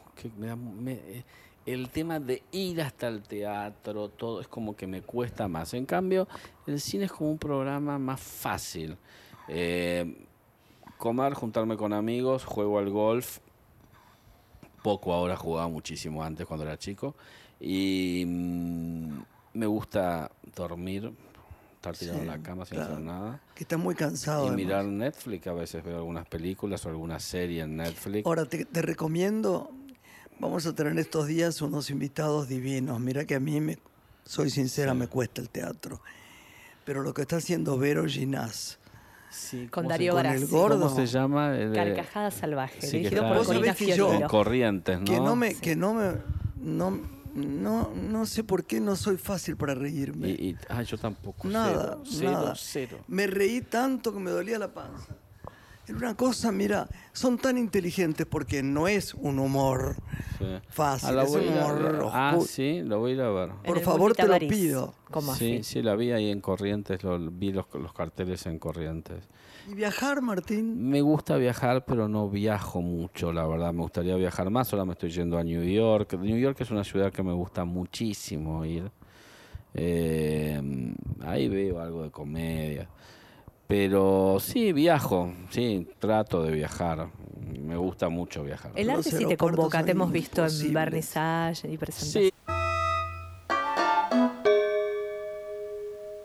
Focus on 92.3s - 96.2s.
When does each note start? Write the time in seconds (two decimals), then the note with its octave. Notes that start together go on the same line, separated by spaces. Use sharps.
92.48 F2 E5 D#6
93.50 C#4 G4
93.64 A5
93.77 G3 D#4 F4
94.11 B3 G#4 E5
94.45 G#4 D#5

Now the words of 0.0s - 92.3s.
que me da- me- eh, el tema de ir hasta el teatro, todo es como que me cuesta más. En cambio, el cine es como un programa más fácil. Eh, comer, juntarme con amigos, juego al golf. Poco ahora, jugaba muchísimo antes cuando era chico. Y mm, me gusta dormir, estar tirado en la cama sin claro. hacer nada. Que estás muy cansado. Y además. mirar Netflix, a veces veo algunas películas o alguna serie en Netflix. Ahora te, te recomiendo, vamos a tener estos días unos invitados divinos. Mira que a mí, me, soy sincera, me cuesta el teatro. Pero lo que está haciendo Vero Ginás, Sí, Con ¿cómo Darío se- con el gordo. ¿Cómo se llama? El, Carcajada Salvaje, sí, que dirigido está por Corina que yo- en. Corrientes, ¿no? que no me, que no me, no, no, no sé por qué no soy fácil para reírme. Y, y- ah, yo tampoco. nada, cero, cero, nada. cero. Me reí tanto que me dolía la panza. Era una cosa, mira, son tan inteligentes porque no es un humor Sí. fácil, Ah, la es un humor. Ah, sí, lo voy a ir a ver. Por favor, te lo pido. Sí, así. sí, la vi ahí en Corrientes, lo, vi los, los carteles en Corrientes. Y viajar, Martín, Me gusta viajar, pero no viajo mucho, la verdad. Me gustaría viajar más. Ahora me estoy yendo a New York. New York es una ciudad que me gusta muchísimo ir. Eh, ahí veo algo de comedia. Pero sí, viajo. Sí, trato de viajar. Me gusta mucho viajar. El arte sí te convoca, te hemos visto en vernissage y presentaciones.